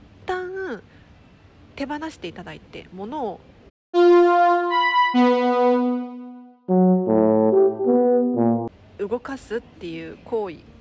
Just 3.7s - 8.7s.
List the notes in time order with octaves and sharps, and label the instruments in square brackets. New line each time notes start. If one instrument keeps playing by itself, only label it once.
[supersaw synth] F4
B5
B3
[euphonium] F#3
A2
G4
B3
A#2